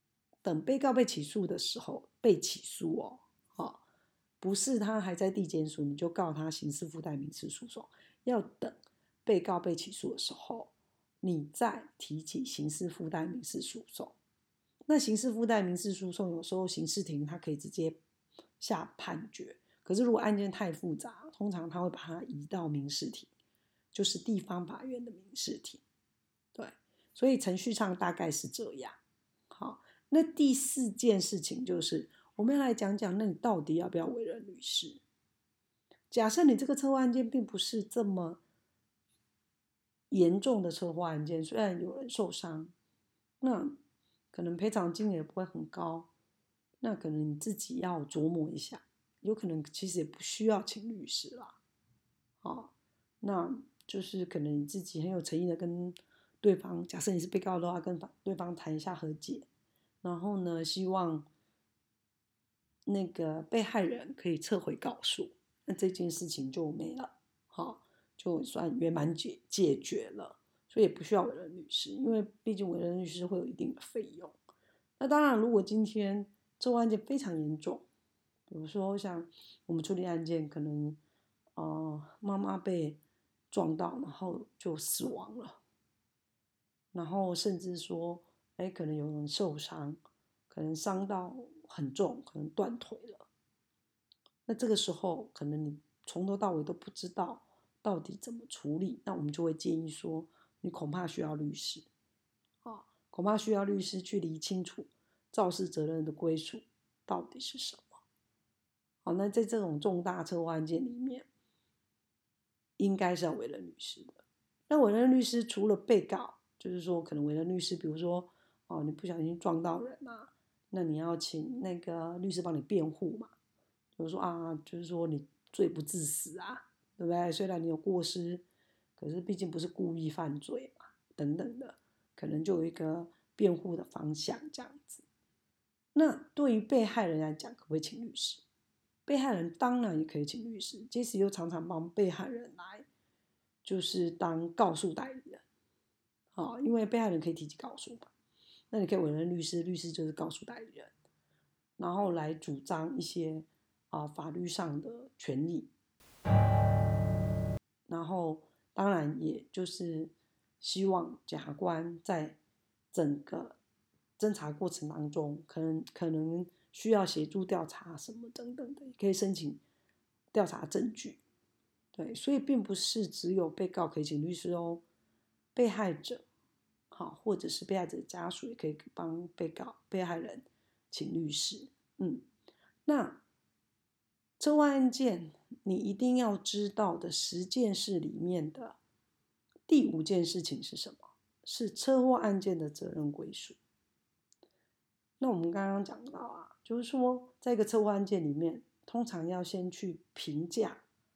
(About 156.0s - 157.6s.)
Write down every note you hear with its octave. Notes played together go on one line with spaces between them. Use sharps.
F1 D2 G#2 F#3 D5 G5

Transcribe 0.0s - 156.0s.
等被告被起诉的时候，被起诉哦。好不是他还在地检署，你就告他刑事附带民事诉讼。要等被告被起诉的时候，你再提起刑事附带民事诉讼。那刑事附带民事诉讼有时候刑事庭他可以直接下判决，可是如果案件太复杂，通常他会把它移到民事庭，就是地方法院的民事庭。对，所以程序上大概是这样。好，那第四件事情就是。我们要来讲讲，那你到底要不要委任律师？假设你这个车祸案件并不是这么严重的车祸案件，虽然有人受伤，那可能赔偿金也不会很高，那可能你自己要琢磨一下，有可能其实也不需要请律师啦。好，那就是可能你自己很有诚意的跟对方，假设你是被告的话，跟对方谈一下和解，然后呢，希望。那个被害人可以撤回告诉，那这件事情就没了，好，就算圆满解解决了，所以也不需要委任律师，因为毕竟委任律师会有一定的费用。那当然，如果今天这个案件非常严重，比如说像我们处理案件，可能呃妈妈被撞到，然后就死亡了，然后甚至说，哎，可能有人受伤，可能伤到。很重，可能断腿了。那这个时候，可能你从头到尾都不知道到底怎么处理。那我们就会建议说，你恐怕需要律师啊，恐怕需要律师去理清楚肇事责任的归属到底是什么。好，那在这种重大车祸案件里面，应该是要委任律师的。那委任律师除了被告，就是说可能委任律师，比如说哦，你不小心撞到人啊。那你要请那个律师帮你辩护嘛？比如说啊，就是说你罪不至死啊，对不对？虽然你有过失，可是毕竟不是故意犯罪嘛，等等的，可能就有一个辩护的方向这样子。那对于被害人来讲，可不可以请律师？被害人当然也可以请律师，即使又常常帮被害人来，就是当告诉代理人，好，因为被害人可以提起告诉嘛。那你可以委任律师，律师就是告诉代理人，然后来主张一些啊法律上的权利，